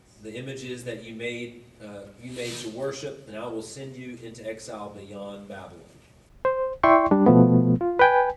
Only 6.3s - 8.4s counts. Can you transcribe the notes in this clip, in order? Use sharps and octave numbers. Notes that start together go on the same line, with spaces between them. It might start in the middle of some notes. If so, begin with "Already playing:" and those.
C5
E4 D5 E5 G5 C6 C#6
G3 D4
B2 F3 A3 B3
F4
B4 G5 G#5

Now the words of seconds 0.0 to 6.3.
the images that you made uh, you made to worship, and I will send you into exile beyond Babylon.